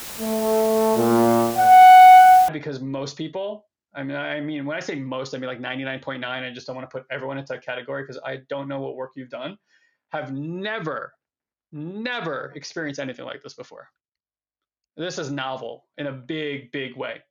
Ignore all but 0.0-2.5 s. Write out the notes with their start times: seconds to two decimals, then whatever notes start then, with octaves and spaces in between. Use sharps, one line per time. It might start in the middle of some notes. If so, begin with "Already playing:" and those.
0.21 A3
0.96 A#2
1.57 F#5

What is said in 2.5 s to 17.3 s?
Because most people. I mean, I mean, when I say most, I mean like 99.9. I just don't want to put everyone into a category because I don't know what work you've done. Have never, never experienced anything like this before. This is novel in a big, big way.